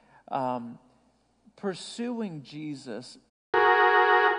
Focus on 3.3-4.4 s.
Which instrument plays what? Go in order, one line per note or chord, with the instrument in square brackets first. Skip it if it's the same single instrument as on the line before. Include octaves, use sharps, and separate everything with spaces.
[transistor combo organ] F#4 G#4 A#4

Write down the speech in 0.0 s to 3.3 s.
um, pursuing Jesus